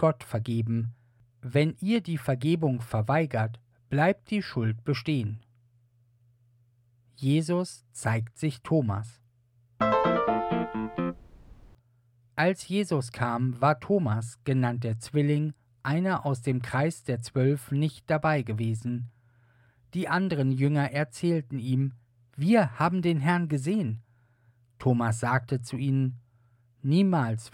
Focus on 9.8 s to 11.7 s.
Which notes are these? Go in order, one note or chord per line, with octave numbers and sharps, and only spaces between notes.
A2 C5 E5
A4 C5
F3 A#3 E4 C5 E5
A#4 D5
A2 F4 A4
F3 A#3 E4
A2
F3 C4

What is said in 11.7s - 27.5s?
Als Jesus kam, war Thomas, genannt der Zwilling, einer aus dem Kreis der Zwölf nicht dabei gewesen. Die anderen Jünger erzählten ihm, wir haben den Herrn gesehen. Thomas sagte zu ihnen, Niemals